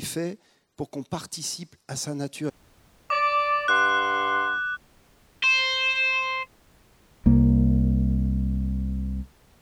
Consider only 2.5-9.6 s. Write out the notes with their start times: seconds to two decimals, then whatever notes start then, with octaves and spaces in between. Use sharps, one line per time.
3.10 D5 D6
3.68 G2 F#5 C6 F#6
5.43 C5
7.26 C2 A#3